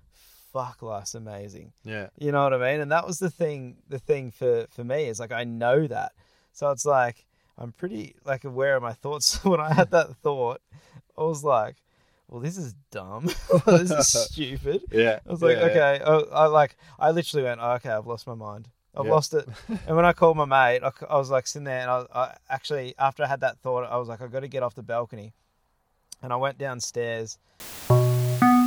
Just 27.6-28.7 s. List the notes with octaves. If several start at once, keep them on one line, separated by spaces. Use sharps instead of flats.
B2
B3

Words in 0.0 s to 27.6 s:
"Fuck, life's amazing." yeah, You know what I mean? And that was the thing. The thing for for me is like I know that, so it's like I'm pretty like aware of my thoughts. when I had that thought, I was like, "Well, this is dumb. this is stupid." yeah. I was like, yeah, yeah. okay, oh, I like, I literally went, oh, okay, I've lost my mind. I've Yeah. lost it. and when I called my mate, I was like sitting there, and I, I actually, after I had that thought, I was like, I've got to get off the balcony, and I went downstairs,